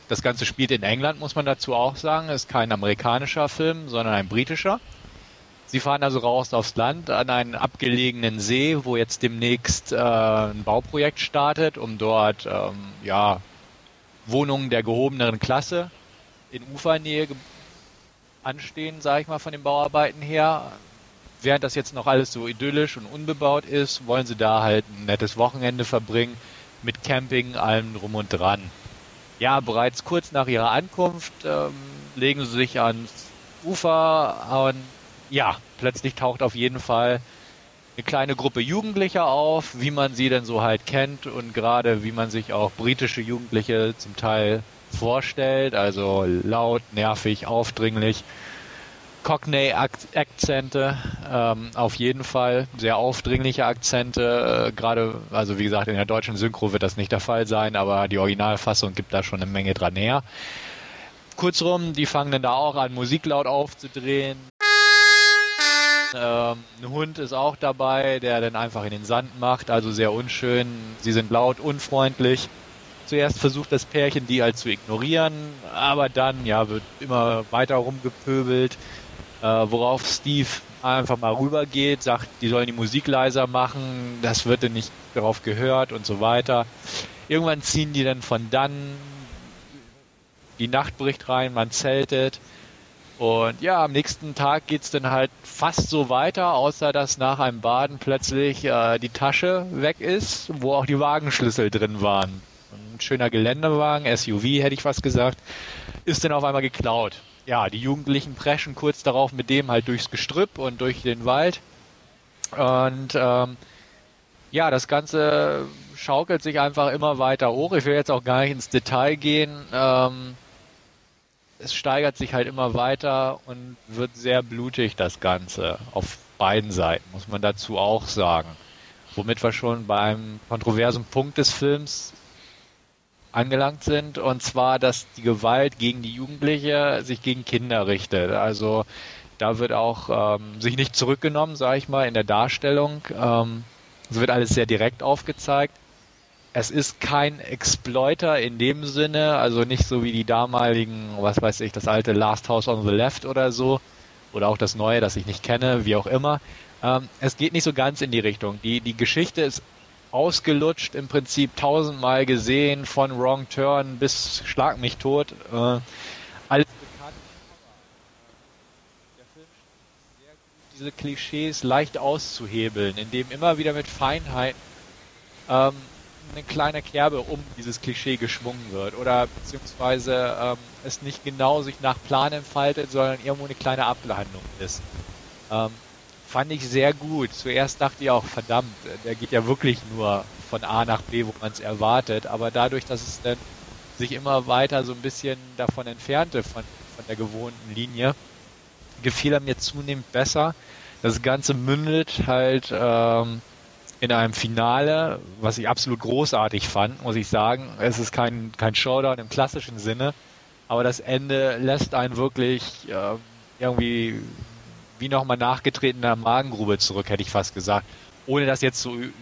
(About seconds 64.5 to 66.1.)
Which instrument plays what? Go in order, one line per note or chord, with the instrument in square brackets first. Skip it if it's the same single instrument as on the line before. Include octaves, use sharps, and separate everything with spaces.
[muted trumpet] G#4
D4